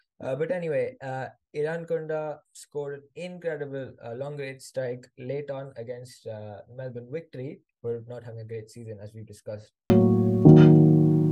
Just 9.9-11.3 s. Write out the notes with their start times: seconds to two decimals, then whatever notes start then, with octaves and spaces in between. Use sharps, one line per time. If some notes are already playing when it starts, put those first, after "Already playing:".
Already playing: A2 F#3 A#3 C#5
10.45 D#3 F#3 A#3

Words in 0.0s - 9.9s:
Uh, but anyway, uh, Irankunda scored an incredible uh, long range strike late on against uh, Melbourne Victory, are not having a great season, as we discussed